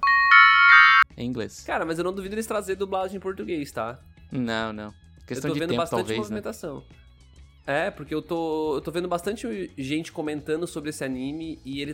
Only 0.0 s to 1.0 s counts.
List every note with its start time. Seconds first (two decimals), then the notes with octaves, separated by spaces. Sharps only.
0.03 C#6 A#6
0.31 E6 F6 A6 A#6 C#7
0.69 D#6 G6 A6 A#6 C7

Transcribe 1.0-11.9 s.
Em inglês. Cara, mas eu não duvido eles trazer dublagem em português, tá? Não, não. Questão eu tô vendo tempo, bastante talvez, né? movimentação. É, porque eu tô, eu tô vendo bastante gente comentando sobre esse anime e ele